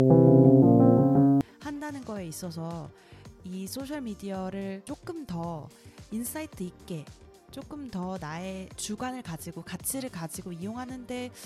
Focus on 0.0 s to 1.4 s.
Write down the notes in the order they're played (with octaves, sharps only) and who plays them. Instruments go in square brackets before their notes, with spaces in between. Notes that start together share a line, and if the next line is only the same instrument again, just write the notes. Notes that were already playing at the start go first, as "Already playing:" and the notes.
Already playing: [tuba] C3
[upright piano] E3
C#3
C#3
[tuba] A#2 [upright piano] F3
[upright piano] C4
C#3
C#3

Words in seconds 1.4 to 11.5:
한다는 거에 있어서 이 소셜 미디어를 조금 더 insight 있게 조금 더 나의 주관을 가지고 가치를 가지고 이용하는데